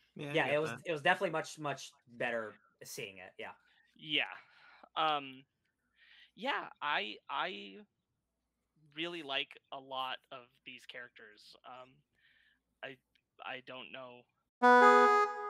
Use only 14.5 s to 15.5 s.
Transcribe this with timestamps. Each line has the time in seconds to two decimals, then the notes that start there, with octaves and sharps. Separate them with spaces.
14.62 B3
14.81 G#4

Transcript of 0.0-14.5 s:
Yeah, yeah, it was that. it was definitely much much better seeing it. Yeah. Yeah. Um yeah, I I really like a lot of these characters. Um I don't know